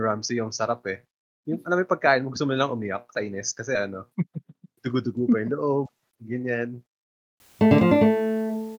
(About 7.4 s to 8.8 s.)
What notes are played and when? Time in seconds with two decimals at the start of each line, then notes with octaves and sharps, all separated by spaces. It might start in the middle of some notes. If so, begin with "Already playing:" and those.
7.61 A3
7.71 D3
7.81 F3
7.91 D4
8.01 A3